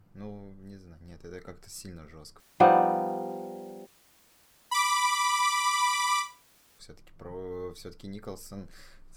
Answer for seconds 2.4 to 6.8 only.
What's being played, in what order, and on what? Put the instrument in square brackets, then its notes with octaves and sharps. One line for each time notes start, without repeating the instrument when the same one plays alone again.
[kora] F3 G3 B3 D#4
[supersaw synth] B5 D6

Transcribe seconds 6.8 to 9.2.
Все-таки про все-таки Николсон